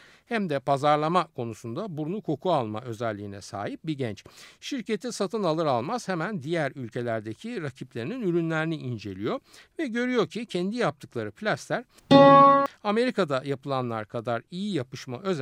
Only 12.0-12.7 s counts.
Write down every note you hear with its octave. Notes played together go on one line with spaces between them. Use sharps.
C#4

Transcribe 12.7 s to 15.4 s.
Amerika'da yapılanlar kadar iyi yapışma